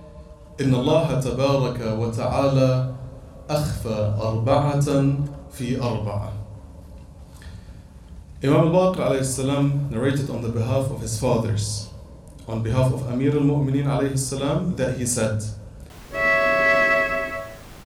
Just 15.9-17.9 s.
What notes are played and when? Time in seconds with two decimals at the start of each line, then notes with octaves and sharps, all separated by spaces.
16.15 C#5 E5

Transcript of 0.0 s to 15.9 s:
إن الله تبارك وتعالى أخفى أربعة في أربعة Imam al-Baqir alayhi salam narrated on the behalf of his fathers, on behalf of Amir al-Mu'mineen alayhi salam, that he said,